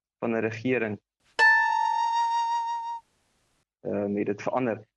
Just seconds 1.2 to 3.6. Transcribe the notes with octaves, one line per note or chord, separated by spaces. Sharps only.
A5 A#5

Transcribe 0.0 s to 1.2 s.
van 'n regering